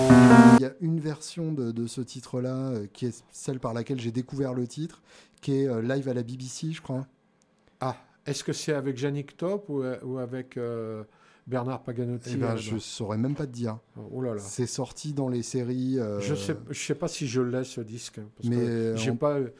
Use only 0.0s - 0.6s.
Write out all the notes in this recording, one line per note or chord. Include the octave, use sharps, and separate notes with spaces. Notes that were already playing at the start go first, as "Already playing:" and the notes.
Already playing: C3
B2
A#3